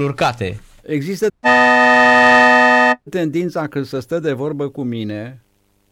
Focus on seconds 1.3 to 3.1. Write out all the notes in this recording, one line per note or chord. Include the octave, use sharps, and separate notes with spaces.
B3 D#5 A5